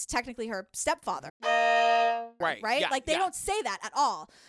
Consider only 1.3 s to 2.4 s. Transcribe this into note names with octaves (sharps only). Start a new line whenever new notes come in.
A#3 D#5